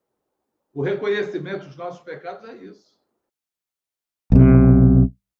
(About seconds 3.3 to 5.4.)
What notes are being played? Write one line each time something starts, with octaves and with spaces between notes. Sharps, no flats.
B1 C3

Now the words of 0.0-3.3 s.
O reconhecimento dos nossos pecados é isso.